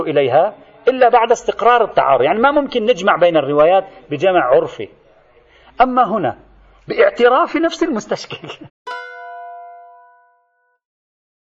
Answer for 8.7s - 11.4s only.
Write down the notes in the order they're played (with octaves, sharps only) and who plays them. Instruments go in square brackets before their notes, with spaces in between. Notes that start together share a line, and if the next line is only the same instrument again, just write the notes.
[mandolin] B4 F5